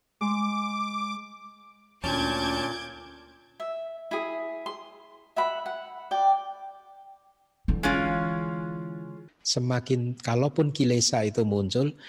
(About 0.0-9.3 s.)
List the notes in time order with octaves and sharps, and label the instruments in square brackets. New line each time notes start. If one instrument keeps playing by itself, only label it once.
[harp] G#3 [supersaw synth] D6
[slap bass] D2 [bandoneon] A#2 [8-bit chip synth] C#4 A5 [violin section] D6 G6 G#6
[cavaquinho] E5
E4 G#4
C6
E5 F#5 B5
F#5
D5 G5
[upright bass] D3 E3
[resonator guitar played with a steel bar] G#3 C#4 F4